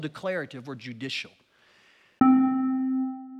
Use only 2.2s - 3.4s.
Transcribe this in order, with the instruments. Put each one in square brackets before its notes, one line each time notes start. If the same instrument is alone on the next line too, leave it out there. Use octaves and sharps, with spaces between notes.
[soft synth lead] C4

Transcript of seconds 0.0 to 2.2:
declarative or judicial.